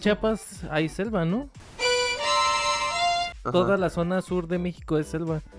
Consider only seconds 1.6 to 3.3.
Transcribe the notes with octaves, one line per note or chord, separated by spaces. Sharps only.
B4 F#6 D7
D5 A#5 C6 E6
F5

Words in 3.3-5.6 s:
Ajá. Toda la zona sur de México es selva.